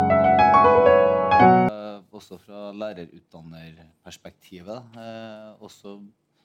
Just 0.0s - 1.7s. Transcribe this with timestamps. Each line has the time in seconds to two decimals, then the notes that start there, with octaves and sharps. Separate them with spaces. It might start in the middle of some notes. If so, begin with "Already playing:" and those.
Already playing: F#2 C#3 G#3 F#5
0.10 E5
0.24 F#5
0.39 G#5
0.54 C#6
0.64 B4
0.75 B4
0.86 C#5
1.31 G#5
1.39 B2 F#3 F#5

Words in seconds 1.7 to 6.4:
også fra lærerutdannerperspektivet. Eh, også